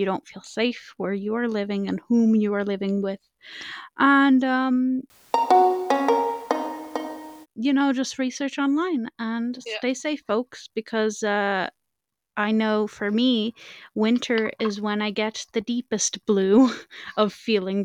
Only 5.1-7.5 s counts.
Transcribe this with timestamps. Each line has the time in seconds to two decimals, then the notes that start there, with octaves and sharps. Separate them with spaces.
5.34 A#5
5.50 F#4
5.90 C#4
6.08 A#4
6.51 D#4
6.95 D#4